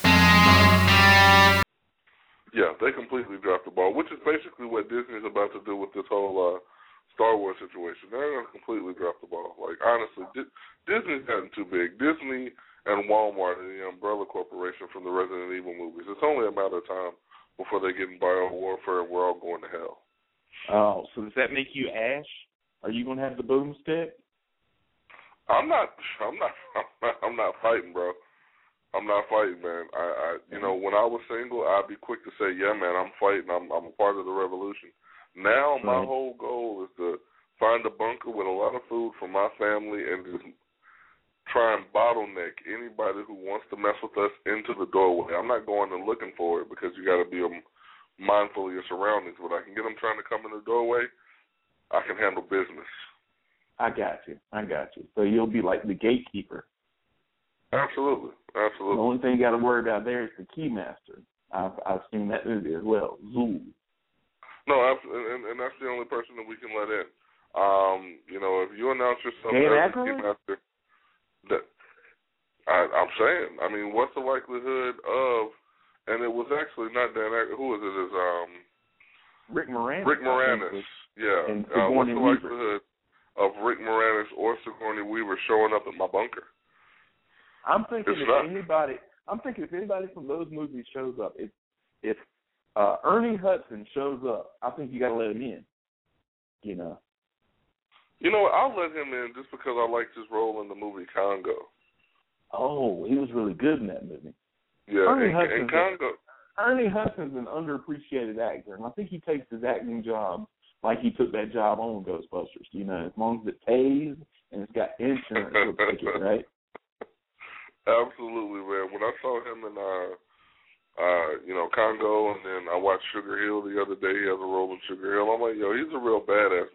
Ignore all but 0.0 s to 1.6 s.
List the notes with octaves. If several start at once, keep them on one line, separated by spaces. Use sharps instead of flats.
F2 G#3
F#2
G3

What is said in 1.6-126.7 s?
Yeah, they completely dropped the ball, which is basically what Disney's about to do with this whole uh Star Wars situation. They're going to completely drop the ball. Like honestly, Di- Disney's gotten too big. Disney and Walmart and the umbrella corporation from the Resident Evil movies. It's only a matter of time before they get in bio warfare and we're all going to hell. Oh, so does that make you Ash? Are you going to have the boomstick? I'm not. I'm not. I'm not, I'm not fighting, bro. I'm not fighting, man. I, I, you mm-hmm. know, when I was single, I'd be quick to say, "Yeah, man, I'm fighting. I'm, I'm a part of the revolution." Now, my mm-hmm. whole goal is to find a bunker with a lot of food for my family and just try and bottleneck anybody who wants to mess with us into the doorway. I'm not going and looking for it because you got to be mindful of your surroundings. But I can get them trying to come in the doorway. I can handle business. I got you. I got you. So you'll be like the gatekeeper. Absolutely, absolutely. The only thing you got to worry about there is the keymaster. I've I've seen that movie as well. Zuul. No, and, and that's the only person that we can let in. Um, you know, if you announce yourself Dan as Aykroyd? keymaster, that I, I'm saying, I mean, what's the likelihood of? And it was actually not Dan. Aykroyd, Who is it? Is um Rick Moranis. Rick Moranis? Yeah. and Uh, what's the Weaver. likelihood of Rick Moranis or Sigourney Weaver showing up at my bunker? I'm thinking It's if not. anybody, I'm thinking if anybody from those movies shows up, if if uh Ernie Hudson shows up, I think you got to let him in. You know. You know, I'll let him in just because I liked his role in the movie Congo. Oh, he was really good in that movie. Yeah, Ernie and, Hudson's and Congo. Ernie Hudson's an underappreciated actor, and I think he takes his acting job like he took that job on Ghostbusters. You know, as long as it pays and it's got insurance, he'll take it, right? Absolutely, man. When I saw him in uh uh, you know, Congo and then I watched Sugar Hill the other day, he has a role in Sugar Hill. I'm like, yo, he's a real badass.